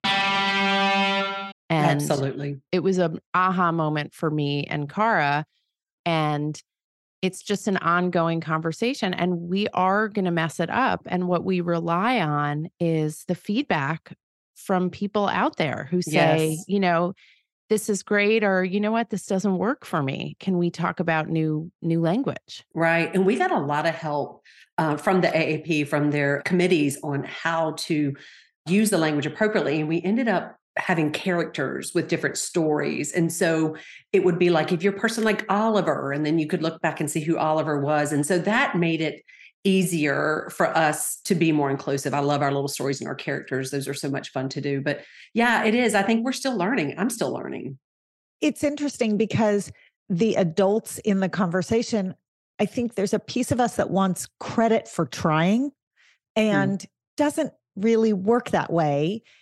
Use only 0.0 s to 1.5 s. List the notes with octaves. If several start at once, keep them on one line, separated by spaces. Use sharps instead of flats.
G3